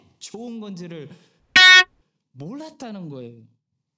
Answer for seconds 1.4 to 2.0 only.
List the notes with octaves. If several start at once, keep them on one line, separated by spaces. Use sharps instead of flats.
F#4